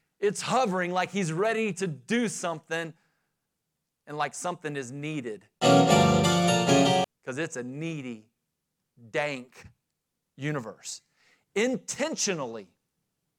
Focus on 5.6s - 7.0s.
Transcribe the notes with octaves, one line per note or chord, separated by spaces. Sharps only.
B2 E3 F#3 A3 A#3 C#4
D2 G2 F3 G3 A#4 D5
F3 D5 F5 F#5
A#2 A4 A#5
F#2 C#3 A3 G4 G#5
F#3 G4